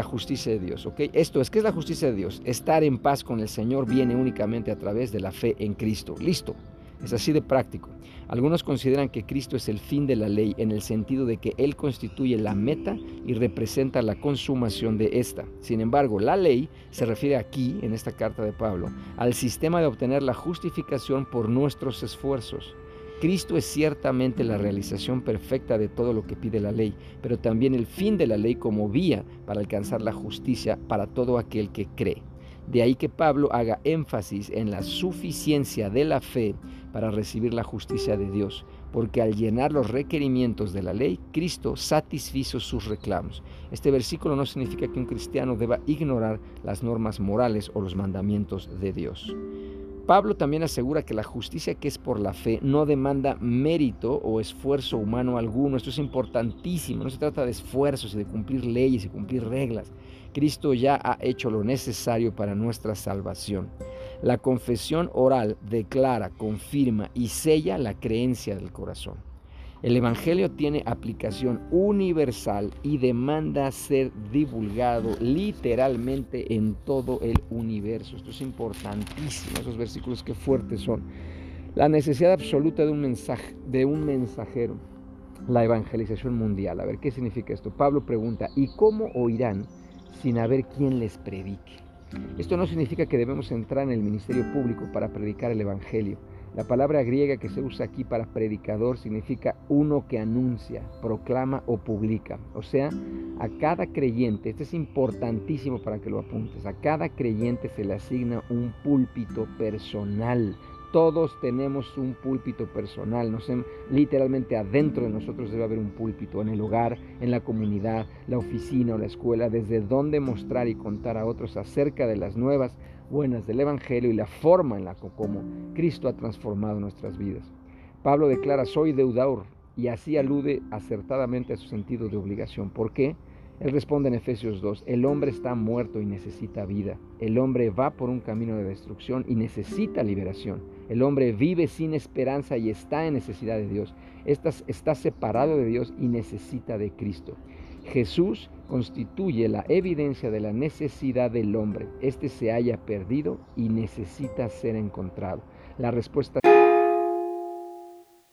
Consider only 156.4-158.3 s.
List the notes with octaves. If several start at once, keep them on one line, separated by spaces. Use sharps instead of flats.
F4 G#4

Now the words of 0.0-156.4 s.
justicia de Dios, ¿ok? Esto es, ¿qué es la justicia de Dios? Estar en paz con el Señor viene únicamente a través de la fe en Cristo. Listo. Es así de práctico. Algunos consideran que Cristo es el fin de la ley en el sentido de que Él constituye la meta y representa la consumación de esta. Sin embargo, la ley se refiere aquí, en esta carta de Pablo, al sistema de obtener la justificación por nuestros esfuerzos. Cristo es ciertamente la realización perfecta de todo lo que pide la ley, pero también el fin de la ley como vía para alcanzar la justicia para todo aquel que cree. De ahí que Pablo haga énfasis en la suficiencia de la fe para recibir la justicia de Dios, porque al llenar los requerimientos de la ley, Cristo satisfizo sus reclamos. Este versículo no significa que un cristiano deba ignorar las normas morales o los mandamientos de Dios. Pablo también asegura que la justicia que es por la fe no demanda mérito o esfuerzo humano alguno. Esto es importantísimo. No se trata de esfuerzos y de cumplir leyes y cumplir reglas. Cristo ya ha hecho lo necesario para nuestra salvación. La confesión oral declara, confirma y sella la creencia del corazón. El Evangelio tiene aplicación universal y demanda ser divulgado literalmente en todo el universo. Esto es importantísimo, esos versículos que fuertes son. La necesidad absoluta de un, mensaje, de un mensajero, la evangelización mundial. A ver, ¿qué significa esto? Pablo pregunta, ¿y cómo oirán sin haber quien les predique? Esto no significa que debemos entrar en el ministerio público para predicar el Evangelio. La palabra griega que se usa aquí para predicador significa uno que anuncia, proclama o publica. O sea, a cada creyente, esto es importantísimo para que lo apuntes, a cada creyente se le asigna un púlpito personal todos tenemos un púlpito personal, literalmente adentro de nosotros debe haber un púlpito, en el hogar, en la comunidad, la oficina o la escuela, desde donde mostrar y contar a otros acerca de las nuevas buenas del Evangelio y la forma en la que como Cristo ha transformado nuestras vidas. Pablo declara, soy deudor, y así alude acertadamente a su sentido de obligación. ¿Por qué? Él responde en Efesios 2, el hombre está muerto y necesita vida. El hombre va por un camino de destrucción y necesita liberación. El hombre vive sin esperanza y está en necesidad de Dios. Está, separado de Dios y necesita de Cristo. Jesús constituye la evidencia de la necesidad del hombre. Este se haya perdido y necesita ser encontrado. La respuesta